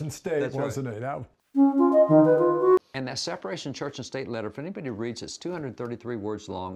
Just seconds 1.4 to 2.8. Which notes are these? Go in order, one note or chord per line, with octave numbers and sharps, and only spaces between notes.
C#4
F4
D#5
D#3
B4
F4
F#4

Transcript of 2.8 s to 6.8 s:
and that separation church and state letter, if anybody reads it, it's 233 words long,